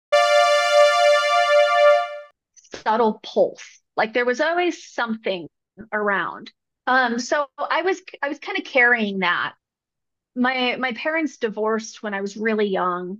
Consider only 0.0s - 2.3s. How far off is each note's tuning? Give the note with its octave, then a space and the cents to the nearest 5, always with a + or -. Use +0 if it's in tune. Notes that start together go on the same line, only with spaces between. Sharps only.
D5 +0 F5 +0